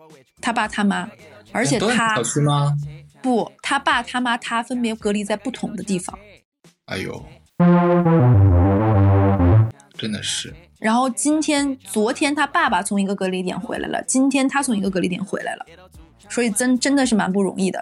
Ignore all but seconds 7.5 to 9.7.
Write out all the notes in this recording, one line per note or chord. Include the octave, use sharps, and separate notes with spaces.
F3
E3
B2
G2
F2
G2
A2
G2
F2
A2